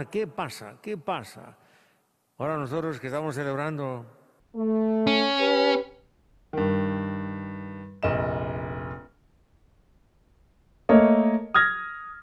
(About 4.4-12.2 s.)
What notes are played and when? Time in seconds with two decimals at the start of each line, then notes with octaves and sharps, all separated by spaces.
4.56 A3
5.07 C#4
5.39 G4 B4
6.53 G2 D#3
8.03 F1 A#1 D#5 E7
10.89 A3 A#3 A#4 C#5 D#5
11.54 D#6 F6 G#6 A#6